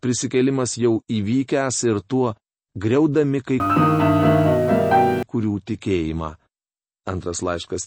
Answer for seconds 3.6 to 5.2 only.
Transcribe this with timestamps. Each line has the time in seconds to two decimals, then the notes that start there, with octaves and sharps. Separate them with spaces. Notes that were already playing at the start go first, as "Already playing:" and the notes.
Already playing: G2 D#6
3.70 E6
3.76 D#3 A#3 D#6
3.99 G2 E5
4.22 D#3 A#3 E5
4.45 B2 D#5
4.68 G3 A#3 E5
4.91 B2 G5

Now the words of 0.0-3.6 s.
prisikėlimas jau įvykęs ir tuo greudami kai